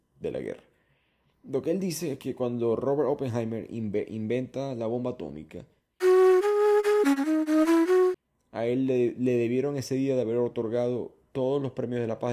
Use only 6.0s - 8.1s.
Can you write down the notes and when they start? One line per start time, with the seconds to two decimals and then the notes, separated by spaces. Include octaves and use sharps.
6.02 F#4
6.42 G#4
6.84 G#4
7.05 C#4
7.17 C#4
7.25 D#4
7.47 D#4
7.67 E4
7.87 F#4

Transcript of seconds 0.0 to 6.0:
de la guerra. Lo que él dice es que cuando Robert Oppenheimer inventa la bomba atómica,